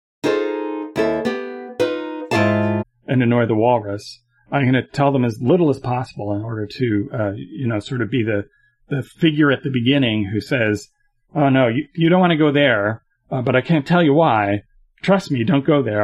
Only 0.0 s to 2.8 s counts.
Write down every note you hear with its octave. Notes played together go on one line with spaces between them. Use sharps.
D#4 F4 G#4 A4 C5
D#2 E4 A4
B3 G4
D#4 F4 B4
G#2 E4 F4 G#4 F5 A5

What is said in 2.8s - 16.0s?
and annoy the walrus. I'm going to tell them as little as possible in order to, uh, you know, sort of be the, the figure at the beginning who says, Oh no, you, you don't want to go there, uh, but I can't tell you why. Trust me, don't go there.